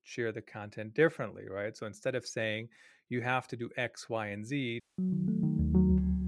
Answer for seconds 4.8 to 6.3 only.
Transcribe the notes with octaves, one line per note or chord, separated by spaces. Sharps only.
F#3
D#3
A3
D#3
D#2
F#3
D2